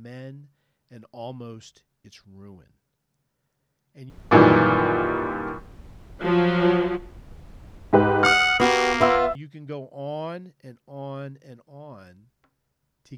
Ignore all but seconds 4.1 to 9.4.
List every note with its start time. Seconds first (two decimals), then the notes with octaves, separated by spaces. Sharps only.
4.31 F#2 A#2 D#3 E3 G3
6.21 F3 F#3
7.93 G#2 G4 B4
8.23 F#5 D#6 F6
8.60 A#3 B3 F#4 G4
9.01 B3 F4 E5 E6